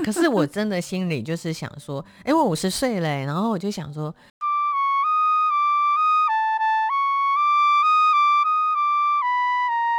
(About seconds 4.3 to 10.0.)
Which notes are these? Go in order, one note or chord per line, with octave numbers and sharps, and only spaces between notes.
D6
C#6
D#6
D6
D#6
A5
A5
C#6
D6
D#6
D6
D#6
D6
B5
A#5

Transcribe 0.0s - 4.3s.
可是我真的心里就是想。说，哎，我五十岁嘞，然后我就想说，